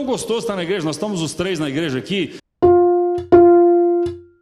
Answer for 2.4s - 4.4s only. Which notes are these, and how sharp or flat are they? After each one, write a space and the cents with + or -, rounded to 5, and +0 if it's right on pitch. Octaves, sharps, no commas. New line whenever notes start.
F4 +15
F4 -10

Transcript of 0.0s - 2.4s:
gostoso estar na igreja, nós estamos os três na igreja aqui,